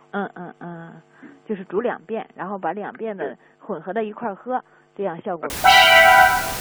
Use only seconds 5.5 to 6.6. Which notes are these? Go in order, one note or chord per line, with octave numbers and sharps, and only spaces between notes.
E5 F#5 G5 B5 F6